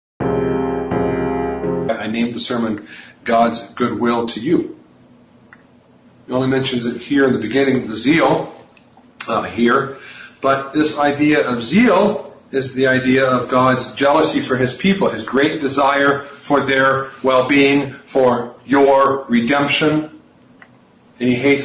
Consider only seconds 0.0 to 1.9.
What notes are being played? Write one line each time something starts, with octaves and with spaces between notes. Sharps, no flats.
C#2 C3 F3 G#3
C#2 C3 F3 G#3
C3 F3 G#3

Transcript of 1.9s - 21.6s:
I named the sermon God's goodwill to you. He only mentions it here in the beginning, the zeal uh, here, but this idea of zeal is the idea of God's jealousy for his people, his great desire for their well-being, for your redemption, and he hates